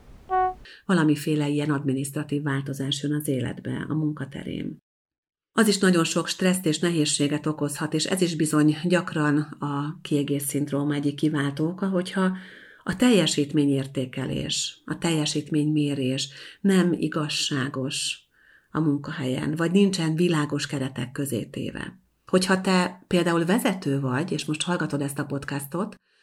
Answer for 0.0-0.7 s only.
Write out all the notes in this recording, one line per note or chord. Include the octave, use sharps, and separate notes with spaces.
F#4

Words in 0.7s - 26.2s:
valamiféle ilyen adminisztratív változás jön az életbe, a munkaterén. Az is nagyon sok stresszt és nehézséget okozhat, és ez is bizony gyakran a kiegész szindróma egyik kiváltó oka, hogyha a teljesítményértékelés, a teljesítménymérés nem igazságos, a munkahelyen, vagy nincsen világos keretek közé téve. Hogyha te például vezető vagy, és most hallgatod ezt a podcastot,